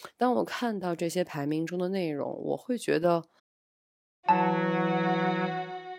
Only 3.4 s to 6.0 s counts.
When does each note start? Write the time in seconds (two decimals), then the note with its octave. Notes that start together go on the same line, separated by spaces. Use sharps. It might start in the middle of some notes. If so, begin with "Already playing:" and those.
4.29 E3 F#3 F#4 A5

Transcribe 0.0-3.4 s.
当我看到这些排名中的内容，我会觉得，